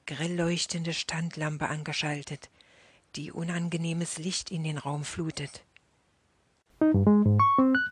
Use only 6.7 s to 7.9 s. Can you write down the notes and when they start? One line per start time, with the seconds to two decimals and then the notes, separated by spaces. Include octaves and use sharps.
6.81 D#4
6.94 G2
7.07 G#3
7.26 G#2
7.40 C#6
7.58 C4
7.75 F#6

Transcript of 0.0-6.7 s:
grell leuchtende Standlampe angeschaltet, die unangenehmes Licht in den Raum flutet.